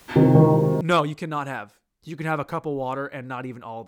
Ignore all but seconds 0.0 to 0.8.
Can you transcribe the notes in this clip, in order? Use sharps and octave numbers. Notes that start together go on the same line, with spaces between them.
C3 D#3
D#3